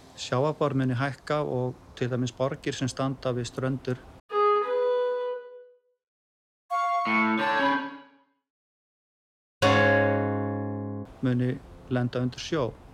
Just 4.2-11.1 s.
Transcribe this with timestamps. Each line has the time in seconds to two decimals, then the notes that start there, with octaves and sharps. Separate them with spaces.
4.31 G#4
4.64 B4
6.71 F5 C#6
7.07 A2 C#7
7.39 D3 C#5 A5 G6
7.59 C#4 B5
9.62 G#2 C#4 F4 F#4 C#5 F#5